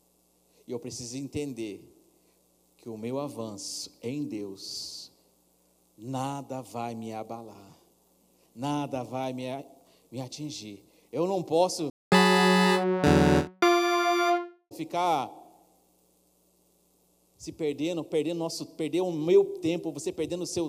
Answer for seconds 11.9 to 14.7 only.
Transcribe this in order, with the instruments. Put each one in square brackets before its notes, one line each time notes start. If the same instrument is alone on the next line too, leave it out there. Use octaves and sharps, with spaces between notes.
[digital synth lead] F#3 [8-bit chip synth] G#4 A5 B5
[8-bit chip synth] E2 D3
[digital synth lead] F4 [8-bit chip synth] D6